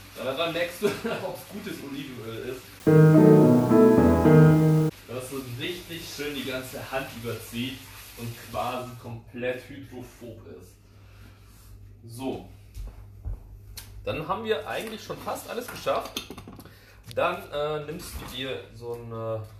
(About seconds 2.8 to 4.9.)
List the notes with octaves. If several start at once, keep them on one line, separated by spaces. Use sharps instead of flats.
D#3
F#3 A3 D#4
B2
A3 E4
E2
D#3